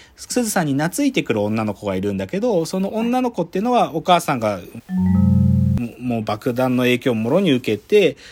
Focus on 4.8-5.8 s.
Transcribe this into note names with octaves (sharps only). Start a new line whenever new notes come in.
F#3
F#2
G#3
C3